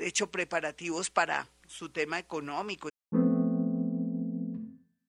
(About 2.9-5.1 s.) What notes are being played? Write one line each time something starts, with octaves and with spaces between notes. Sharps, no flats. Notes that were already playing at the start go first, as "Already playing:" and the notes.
F3 A3 B3 C4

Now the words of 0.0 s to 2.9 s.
hecho preparativos para su tema económico